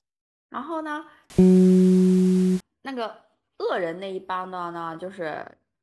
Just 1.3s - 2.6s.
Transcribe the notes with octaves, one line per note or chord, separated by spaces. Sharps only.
F#3